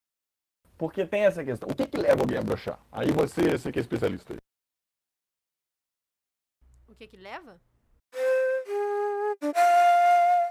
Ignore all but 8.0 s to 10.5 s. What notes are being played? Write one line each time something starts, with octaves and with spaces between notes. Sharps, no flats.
C5
G#4
D4
F5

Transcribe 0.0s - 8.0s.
Porque tem essa questão. O que, que leva alguém a brochar? Aí você, você que é especialista. O que que leva?